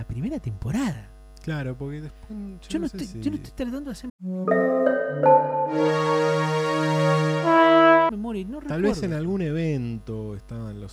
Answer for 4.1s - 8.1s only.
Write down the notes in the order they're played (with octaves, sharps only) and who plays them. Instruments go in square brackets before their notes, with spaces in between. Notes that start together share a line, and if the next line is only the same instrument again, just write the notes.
[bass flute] F#3
[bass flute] C4 [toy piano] A4 E5
[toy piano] C#5
[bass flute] D3
[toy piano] C5 A5
[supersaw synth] D#3 A#4 C#5
[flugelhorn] E4